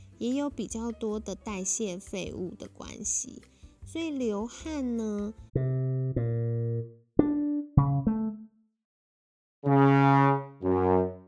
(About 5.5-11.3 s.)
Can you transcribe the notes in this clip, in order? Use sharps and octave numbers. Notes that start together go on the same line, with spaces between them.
C3
A#2
D4
C#3
A3
C#3
F#2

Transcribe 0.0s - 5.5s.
也有比较多的代谢废物的关系，所以流汗呢。